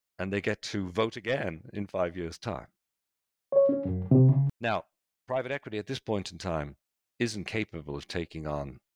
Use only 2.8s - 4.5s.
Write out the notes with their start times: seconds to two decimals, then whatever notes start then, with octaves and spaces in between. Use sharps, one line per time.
3.52 C#5
3.69 C#4
3.85 F#2
4.11 C3
4.29 C#3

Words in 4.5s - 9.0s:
Now, private equity at this point in time isn't capable of taking on